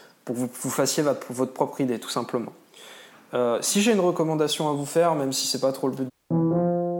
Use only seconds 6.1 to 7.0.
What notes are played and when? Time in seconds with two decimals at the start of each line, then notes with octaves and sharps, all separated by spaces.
6.30 E3
6.51 F3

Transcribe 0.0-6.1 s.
pour que vous, fassiez votre, propre idée, tout simplement. Euh, si j'ai une recommandation à vous faire, même si c'est pas trop le but